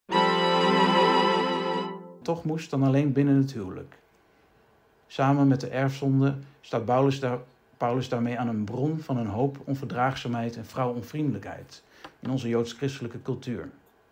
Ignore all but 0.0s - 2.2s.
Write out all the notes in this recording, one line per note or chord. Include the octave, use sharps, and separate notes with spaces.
F3 G3 C4 A4 B5